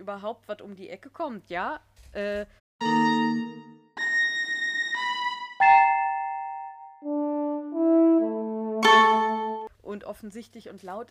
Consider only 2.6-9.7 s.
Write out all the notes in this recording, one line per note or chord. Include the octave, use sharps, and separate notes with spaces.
D#3 A#3 D#4 A4 A#5
A#6
B5
G5 A#5 A6 C7 E7
D4
E4
A3
A4 C#6